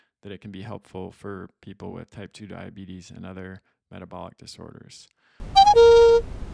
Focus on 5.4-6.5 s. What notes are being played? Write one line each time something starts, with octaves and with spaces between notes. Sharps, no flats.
G5
G#5
A#4